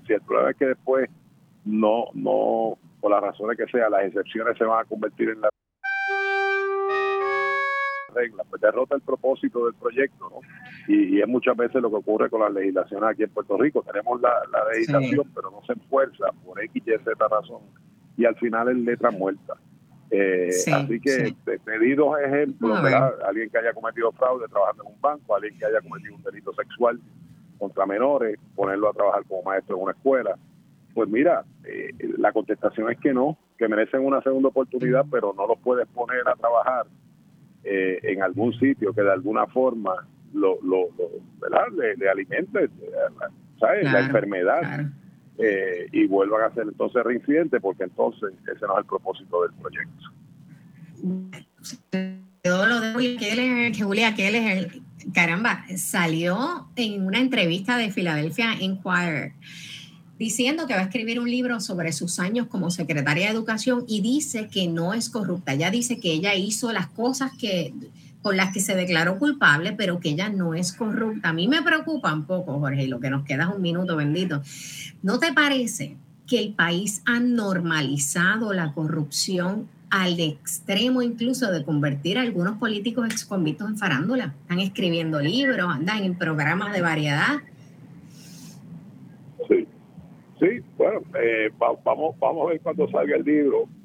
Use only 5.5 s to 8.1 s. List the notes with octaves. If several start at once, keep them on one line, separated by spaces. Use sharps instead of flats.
G5
G4
D#5
C#5